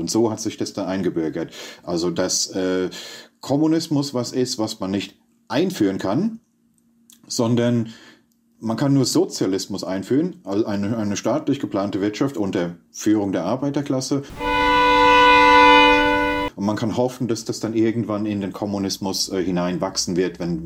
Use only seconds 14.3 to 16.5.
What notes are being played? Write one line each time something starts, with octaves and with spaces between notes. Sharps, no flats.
D4 B4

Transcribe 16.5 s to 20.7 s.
Und man kann hoffen, dass das dann irgendwann in den Kommunismus äh, hineinwachsen wird, wenn,